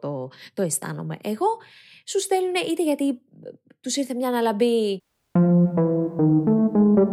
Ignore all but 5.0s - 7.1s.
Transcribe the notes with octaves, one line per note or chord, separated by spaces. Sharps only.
F3
E3
D#3
A3
G#3
G3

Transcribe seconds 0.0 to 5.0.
το, το αισθάνομαι. Εγώ σου στέλνουν είτε γιατί τους ήρθε μια αναλαμπή